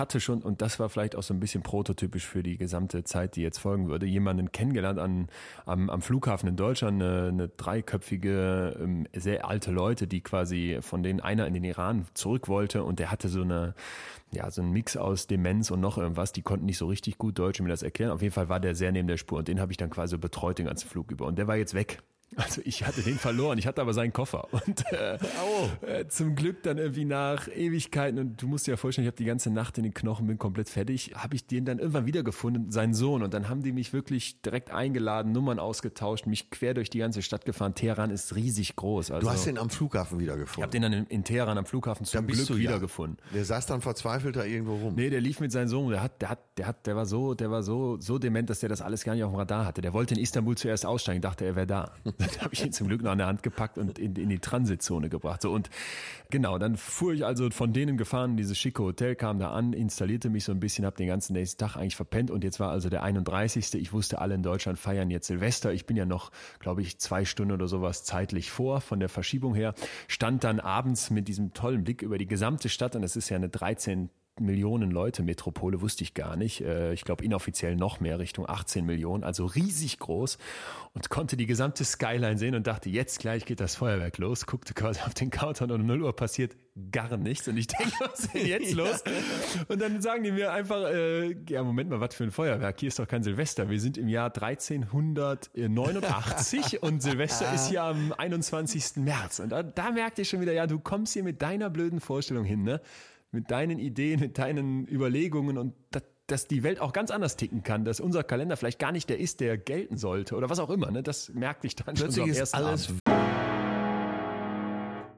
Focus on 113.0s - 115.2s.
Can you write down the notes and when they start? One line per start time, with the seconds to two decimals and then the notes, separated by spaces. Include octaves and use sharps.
113.06 B1 G#2 B2 F4 G#4 E5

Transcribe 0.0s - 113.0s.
hatte schon, und das war vielleicht auch so ein bisschen prototypisch für die gesamte Zeit, die jetzt folgen würde, jemanden kennengelernt an, am, am Flughafen in Deutschland, eine, eine dreiköpfige, ähm, sehr alte Leute, die quasi von denen einer in den Iran zurück wollte und der hatte so eine, ja, so ein Mix aus Demenz und noch irgendwas, die konnten nicht so richtig gut Deutsch mir das erklären. Auf jeden Fall war der sehr neben der Spur und den habe ich dann quasi betreut den ganzen Flug über und der war jetzt weg. Also ich hatte den verloren, ich hatte aber seinen Koffer und äh, äh, zum Glück dann irgendwie nach Ewigkeiten und du musst dir ja vorstellen, ich habe die ganze Nacht in den Knochen, bin komplett fertig, habe ich den dann irgendwann wiedergefunden, seinen Sohn und dann haben die mich wirklich direkt eingeladen, Nummern ausgetauscht, mich quer durch die ganze Stadt gefahren. Teheran ist riesig groß. Also Du hast den am Flughafen ich wiedergefunden. habe den dann in, in Teheran am Flughafen zum Glück du ja. wiedergefunden. Der saß dann verzweifelt da irgendwo rum. Nee, der lief mit seinem Sohn, der hat, der hat, der hat, der war so, der war so, so dement, dass der das alles gar nicht auf dem Radar hatte. Der wollte in Istanbul zuerst aussteigen, dachte, er wäre da. Dann habe ich ihn zum Glück noch an der Hand gepackt und in, in die Transitzone gebracht. So und genau, dann fuhr ich also von denen gefahren, dieses schicke Hotel, kam da an, installierte mich so ein bisschen, habe den ganzen nächsten Tag eigentlich verpennt und jetzt war also der 31. Ich wusste, alle in Deutschland feiern jetzt Silvester. Ich bin ja noch, glaube ich, zwei Stunden oder sowas zeitlich vor von der Verschiebung her. Stand dann abends mit diesem tollen Blick über die gesamte Stadt und es ist ja eine 13 Millionen Leute Metropole, wusste ich gar nicht. Äh, Ich glaube inoffiziell noch mehr, Richtung 18 Millionen, also riesig groß und konnte die gesamte Skyline sehen und dachte, jetzt gleich geht das Feuerwerk los. Guckte quasi auf den Countdown und um 0 Uhr passiert gar nichts und ich denke, was ist denn jetzt los? Und dann sagen die mir einfach, äh, ja Moment mal, was für ein Feuerwerk? Hier ist doch kein Silvester. Wir sind im Jahr 1389 und Silvester ist ja am 21. März. Und da, da merkte ich schon wieder, ja, du kommst hier mit deiner blöden Vorstellung hin, ne? Mit deinen Ideen, mit deinen Überlegungen und das, dass die Welt auch ganz anders ticken kann, dass unser Kalender vielleicht gar nicht der ist, der gelten sollte oder was auch immer, ne? Das merkte ich dann schon so Plötzlich ist alles Abend.